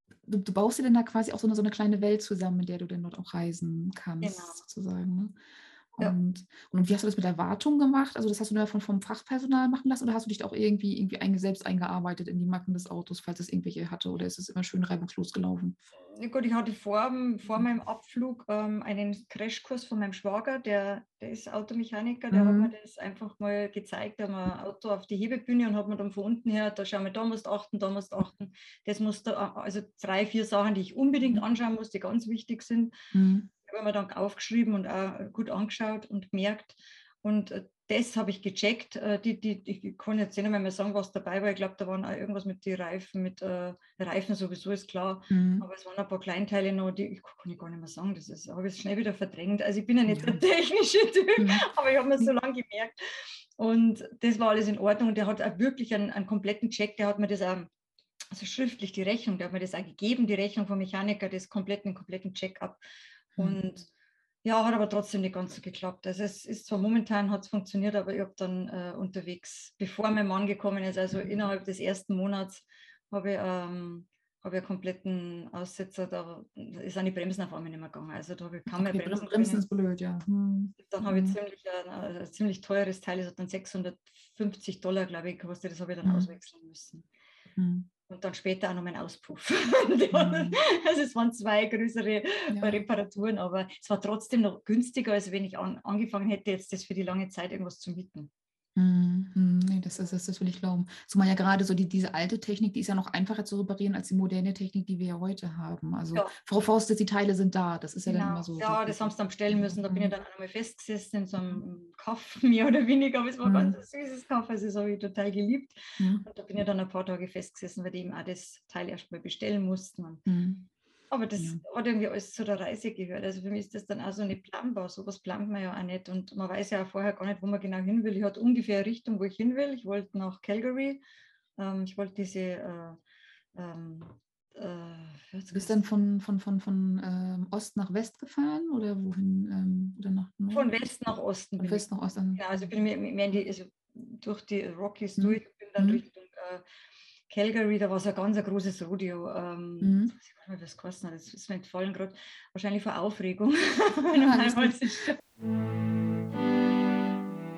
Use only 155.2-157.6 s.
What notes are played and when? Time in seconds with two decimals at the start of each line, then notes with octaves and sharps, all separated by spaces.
155.40 A2 E3 A3
156.34 G3 B3 D4
157.27 E3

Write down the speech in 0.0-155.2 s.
du, du, baust dir dann da quasi auch so eine, so eine kleine Welt zusammen, in der du dann dort auch reisen kannst, genau. sozusagen. Ne? Ja. Und, und wie hast du das mit der Wartung gemacht? Also das hast du nur von, vom Fachpersonal machen lassen oder hast du dich auch irgendwie, irgendwie einge, selbst eingearbeitet in die Macken des Autos, falls es irgendwelche hatte oder ist es immer schön reibungslos gelaufen? Ja, gut, ich hatte vor, vor meinem Abflug ähm, einen Crashkurs von meinem Schwager, der, der ist Automechaniker, der mhm. hat mir das einfach mal gezeigt, da haben ein Auto auf die Hebebühne und hat mir dann von unten her, da schauen wir, da musst du achten, da musst du achten. Das musst du, also drei, vier Sachen, die ich unbedingt mhm. anschauen muss, die ganz wichtig sind. Mhm habe mir dann aufgeschrieben und auch gut angeschaut und gemerkt. Und äh, das habe ich gecheckt. Äh, die, die, ich kann jetzt nicht mehr sagen, was dabei war. Ich glaube, da waren auch irgendwas mit den Reifen, mit äh, Reifen sowieso ist klar. Mhm. Aber es waren ein paar Kleinteile noch, die ich kann ich gar nicht mehr sagen. Das ist, habe ich schnell wieder verdrängt. Also ich bin ja nicht der technische Typ, mhm. aber ich habe mir so lange gemerkt. Und das war alles in Ordnung. Und der hat auch wirklich einen, einen kompletten Check, der hat mir das auch also schriftlich die Rechnung, der hat mir das auch gegeben, die Rechnung vom Mechaniker, das kompletten, kompletten Check-up. Mhm. Und ja, hat aber trotzdem nicht ganz so geklappt. Also es ist zwar momentan hat es funktioniert, aber ich habe dann äh, unterwegs, bevor mein Mann gekommen ist, also innerhalb des ersten Monats, habe ich, ähm, hab ich einen kompletten Aussetzer, da ist an die Bremsen auf einmal nicht mehr gegangen. Also da habe ich kaum okay, mehr bremsen Bremsen ist blöd, ja. Hm. Dann habe ich hm. ziemlich, ein, äh, ein, ziemlich teures Teil, das hat dann 650 Dollar, glaube ich, gekostet, das habe ich dann hm. auswechseln müssen. Hm und dann später auch noch mein Auspuff. Mhm. also es waren zwei größere ja. Reparaturen, aber es war trotzdem noch günstiger, als wenn ich an, angefangen hätte, jetzt das für die lange Zeit irgendwas zu mieten. Mhm. Nee, das, ist, das, das will ich glauben. Zumal ja gerade so die, diese alte Technik, die ist ja noch einfacher zu reparieren als die moderne Technik, die wir ja heute haben. Also ja. vorausgesetzt, die Teile sind da. Das ist ja genau. dann immer so. Ja, das haben sie dann bestellen müssen. Da bin ich mhm. dann einmal festgesessen in so einem Kaff, mehr oder weniger. Aber es war mhm. ein ganz süßes Kaff, also das habe ich total geliebt. Mhm. Und da bin ich dann ein paar Tage festgesessen, weil die eben auch das Teil erstmal bestellen mussten. Aber das ja. hat irgendwie alles zu der Reise gehört. Also für mich ist das dann auch so nicht planbar. Sowas plant man ja auch nicht. Und man weiß ja auch vorher gar nicht, wo man genau hin will. Ich hatte ungefähr eine Richtung, wo ich hin will. Ich wollte nach Calgary. Ähm, ich wollte diese äh, ähm, äh, du bist dann von, von, von, von ähm, Ost nach West gefahren oder wohin? Ähm, oder nach Nord? Von West nach Osten. Von West nach Osten. Ja, also bin mehr, mehr in die, also durch die Rockies mhm. durch, bin dann mhm. Richtung äh, Calgary, da war so ein ganz ein großes Rodeo. Ähm, mhm. Ich weiß nicht was kostet. Das ist mir entfallen gerade. Wahrscheinlich vor Aufregung. Ja, alles, gut.